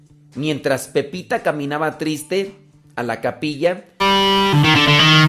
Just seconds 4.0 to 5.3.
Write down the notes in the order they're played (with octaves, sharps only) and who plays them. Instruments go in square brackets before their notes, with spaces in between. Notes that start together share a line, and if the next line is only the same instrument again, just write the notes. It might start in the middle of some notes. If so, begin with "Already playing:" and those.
Already playing: [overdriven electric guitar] G3
D3
D#3
D3
D3
D#3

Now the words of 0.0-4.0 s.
Mientras Pepita caminaba triste a la capilla,